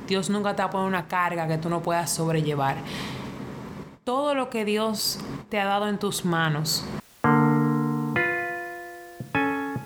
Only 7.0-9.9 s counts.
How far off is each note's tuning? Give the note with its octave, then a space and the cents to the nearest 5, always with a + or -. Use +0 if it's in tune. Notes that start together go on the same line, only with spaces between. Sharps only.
D3 +15 A#3 +0
F4 +0 B4 +0
C#4 +0 A4 +0 G#5 +10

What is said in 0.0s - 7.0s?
Dios nunca te va a poner una carga que tú no puedas sobrellevar. Todo lo que Dios te ha dado en tus manos